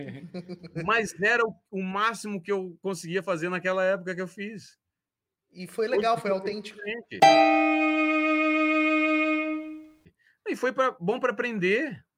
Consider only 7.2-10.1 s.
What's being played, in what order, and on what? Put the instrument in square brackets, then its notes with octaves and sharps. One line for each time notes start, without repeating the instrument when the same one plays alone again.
[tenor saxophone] D#4 [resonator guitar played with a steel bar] E5 G5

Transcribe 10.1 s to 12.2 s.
E foi pra, bom para aprender.